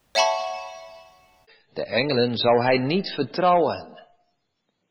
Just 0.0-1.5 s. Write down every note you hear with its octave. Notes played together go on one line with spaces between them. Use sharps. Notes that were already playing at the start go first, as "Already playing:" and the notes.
C#5 E5 F#5 A5 B5 C#6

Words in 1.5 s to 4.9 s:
de engelen, zou hij niet vertrouwen.